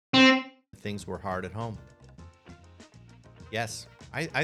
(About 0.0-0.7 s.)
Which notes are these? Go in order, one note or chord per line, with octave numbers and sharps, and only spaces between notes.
C4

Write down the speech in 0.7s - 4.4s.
things were hard at home. Yes, I, I